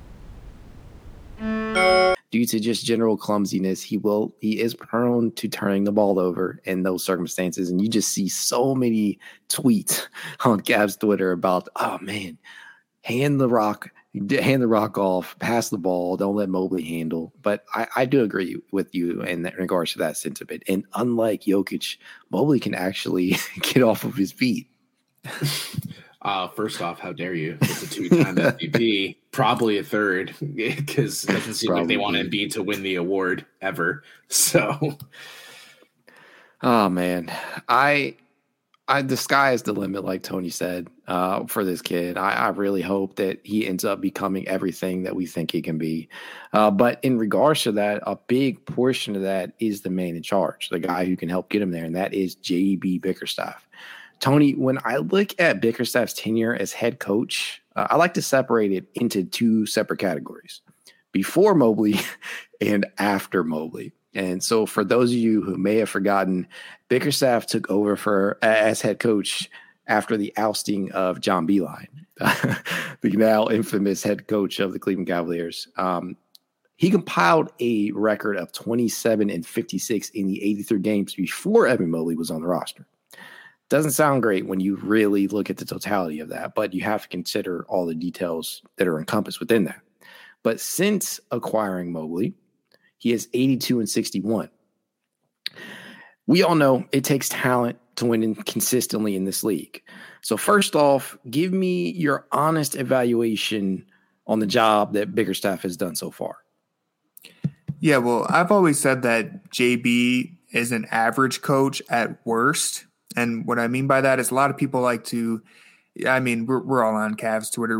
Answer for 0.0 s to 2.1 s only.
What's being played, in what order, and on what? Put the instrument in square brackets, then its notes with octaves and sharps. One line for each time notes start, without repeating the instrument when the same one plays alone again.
[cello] A3
[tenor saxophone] F#3 [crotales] F6 C#7